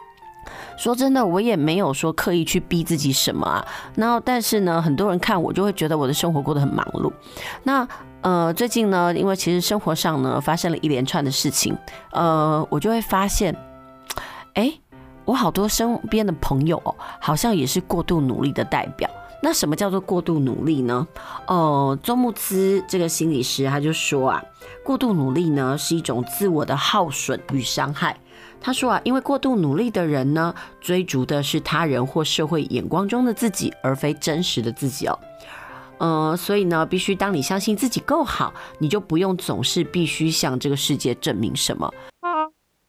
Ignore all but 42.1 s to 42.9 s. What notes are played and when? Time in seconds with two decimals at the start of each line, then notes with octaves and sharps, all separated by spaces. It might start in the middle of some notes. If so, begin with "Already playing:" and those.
42.24 F4
42.34 D#4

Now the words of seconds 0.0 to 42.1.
说真的，我也没有说刻意去逼自己什么啊。然后，但是呢，很多人看我就会觉得我的生活过得很忙碌。那呃，最近呢，因为其实生活上呢发生了一连串的事情，呃，我就会发现，哎，我好多身边的朋友哦，好像也是过度努力的代表。那什么叫做过度努力呢？呃，周慕兹这个心理师他就说啊，过度努力呢是一种自我的耗损与伤害。他说啊，因为过度努力的人呢，追逐的是他人或社会眼光中的自己，而非真实的自己哦。呃，所以呢，必须当你相信自己够好，你就不用总是必须向这个世界证明什么。